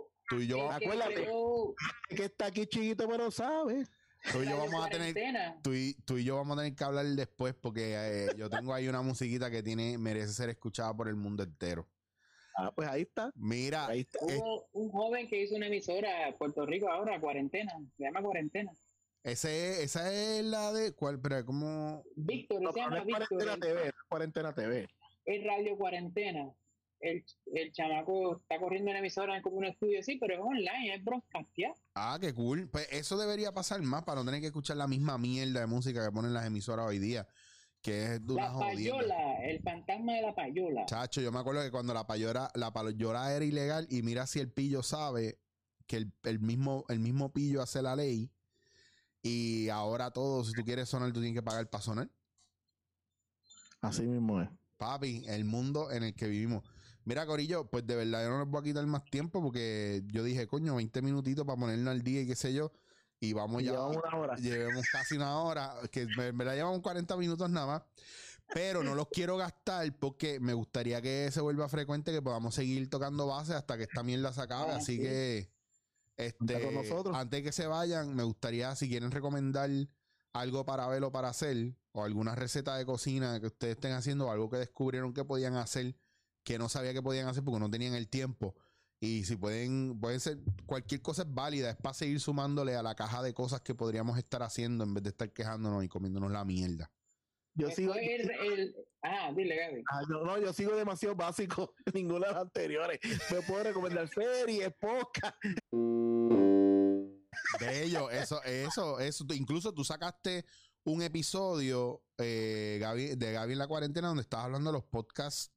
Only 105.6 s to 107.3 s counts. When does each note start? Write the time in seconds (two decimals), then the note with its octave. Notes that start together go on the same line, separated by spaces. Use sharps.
105.73 A#2
106.30 A#2
106.35 G2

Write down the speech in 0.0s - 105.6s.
Tú y yo, que acuérdate. yo- Que está aquí chiquito, pero sabe. Tú y yo vamos a tener. Tú y, tú y yo vamos a tener que hablar después porque eh, yo tengo ahí una musiquita que tiene merece ser escuchada por el mundo entero. Ah, pues ahí está. Mira, Ahí está. Hubo un joven que hizo una emisora en Puerto Rico ahora, cuarentena, se llama cuarentena. ese, esa es la de. ¿Cuál? Pero, ¿cómo? Víctor, No, se llama no es Víctor, cuarentena TV, no es cuarentena TV. es Radio Cuarentena. El, el chamaco está corriendo una emisora en como un estudio así, pero es online, es broadcasteado. Ah, qué cool. Pues eso debería pasar más para no tener que escuchar la misma mierda de música que ponen las emisoras hoy día. Que es de una La jodienda. payola, el fantasma de la payola. Chacho, yo me acuerdo que cuando la payola, la payola era ilegal y mira si el pillo sabe que el, el mismo, el mismo pillo hace la ley y ahora todo, si tú quieres sonar, tú tienes que pagar para sonar. Así mismo es. Papi, el mundo en el que vivimos. Mira, Corillo, pues de verdad yo no les voy a quitar más tiempo porque yo dije, coño, 20 minutitos para ponernos al día y qué sé yo. Y vamos ya. Llevamos una hora. Llevamos casi una hora, que en verdad llevamos 40 minutos nada más. Pero no los quiero gastar porque me gustaría que se vuelva frecuente, que podamos seguir tocando base hasta que esta mierda se acabe. Ah, Así sí. que, este, con nosotros. antes de que se vayan, me gustaría, si quieren recomendar algo para ver o para hacer, o alguna receta de cocina que ustedes estén haciendo, o algo que descubrieron que podían hacer, que no sabía que podían hacer porque no tenían el tiempo. Y si pueden, pueden ser, cualquier cosa es válida, es para seguir sumándole a la caja de cosas que podríamos estar haciendo en vez de estar quejándonos y comiéndonos la mierda. Yo Eso sigo. el, el- ah, dile, Gaby. Ah, no, no, yo sigo demasiado básico ninguna de las anteriores. Me puedo recomendar series, podcast.